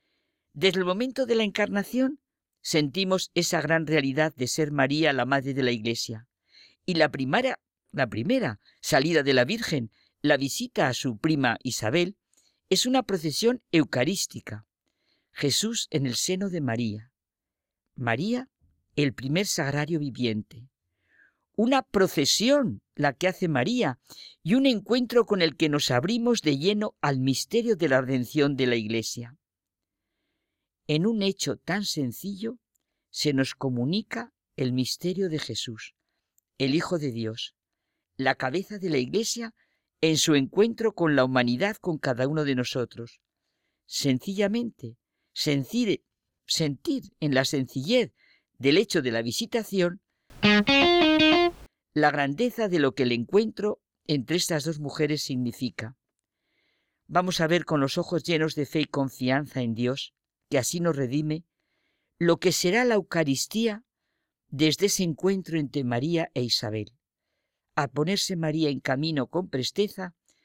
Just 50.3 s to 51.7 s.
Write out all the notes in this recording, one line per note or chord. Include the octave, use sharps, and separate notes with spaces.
G#3
C#4
F4
D#4
D#4
F4